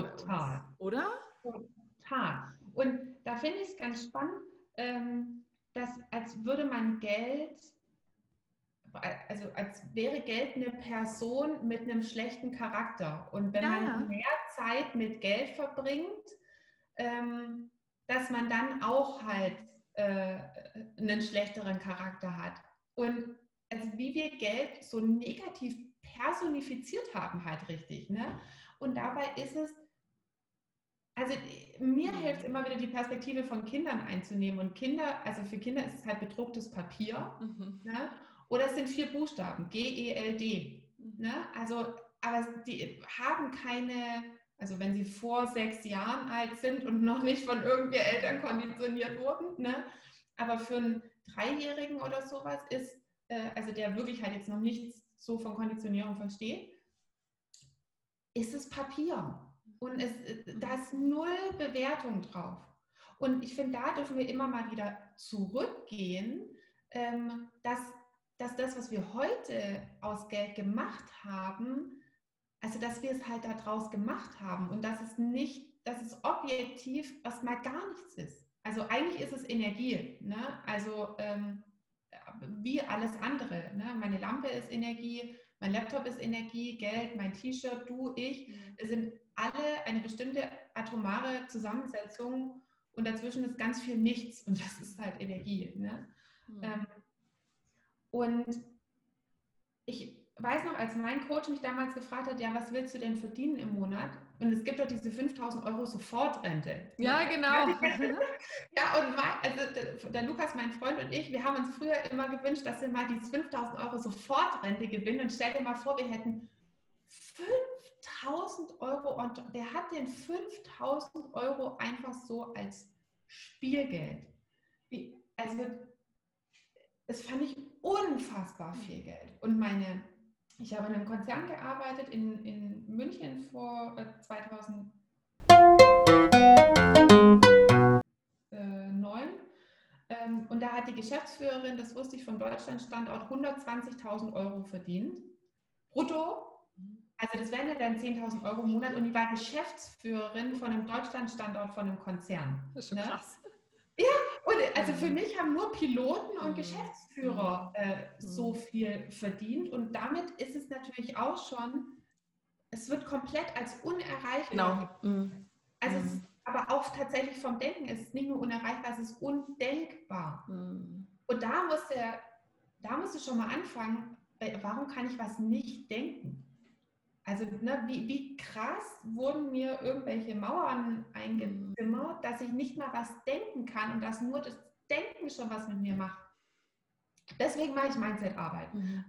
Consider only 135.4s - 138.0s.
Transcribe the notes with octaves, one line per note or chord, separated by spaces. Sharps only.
F4
C5
E3
B3
D#4
F2
D#4
G#3
B4
B2